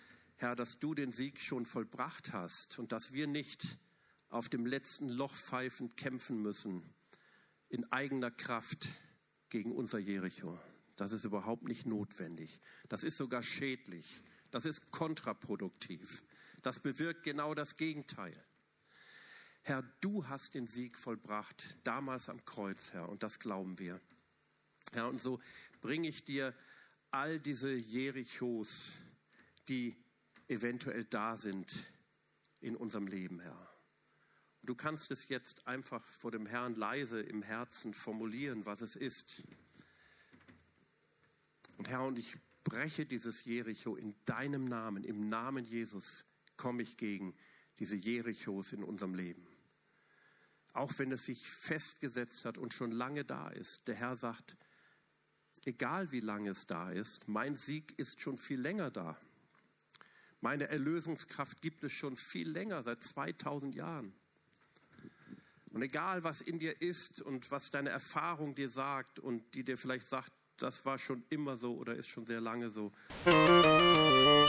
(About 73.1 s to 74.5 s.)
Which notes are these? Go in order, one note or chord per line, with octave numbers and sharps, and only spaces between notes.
F3
D#3 C5
F3 D5
D#3 D#5
F3 D5
D#3 D5
C3
D3